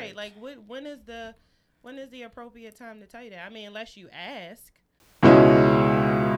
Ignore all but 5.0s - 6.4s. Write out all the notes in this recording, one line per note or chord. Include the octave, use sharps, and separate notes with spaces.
C#2 B2 G#3 C#4 E4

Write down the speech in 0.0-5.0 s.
Right. Like what when is the when is the appropriate time to tell you that? I mean, unless you ask